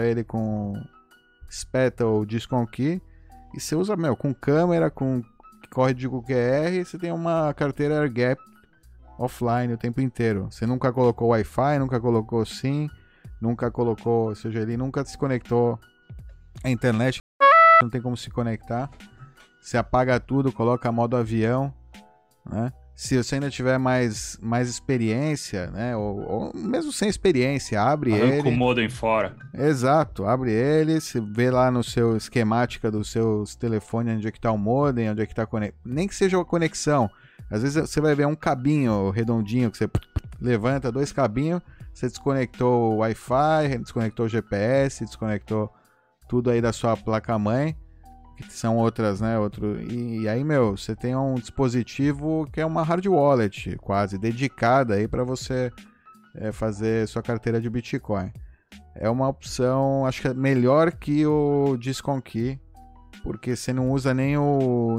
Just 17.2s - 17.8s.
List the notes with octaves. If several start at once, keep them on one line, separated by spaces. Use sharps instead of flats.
C#5
E5